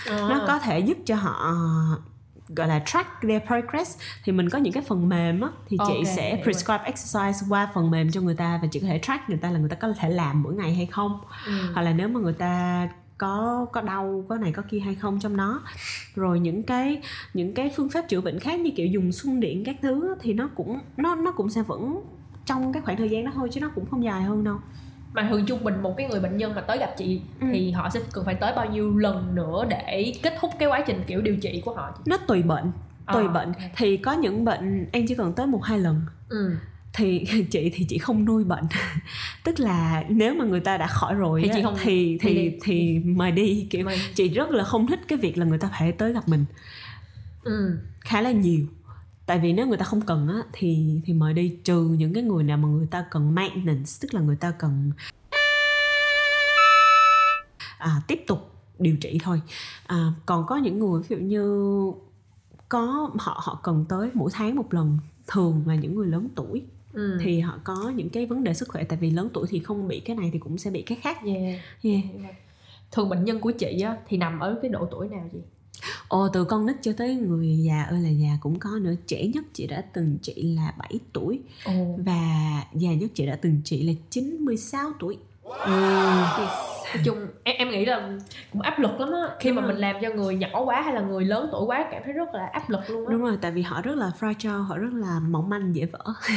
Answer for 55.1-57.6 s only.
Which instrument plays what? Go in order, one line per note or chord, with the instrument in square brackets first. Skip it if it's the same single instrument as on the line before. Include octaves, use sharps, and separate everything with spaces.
[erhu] D5
[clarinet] E6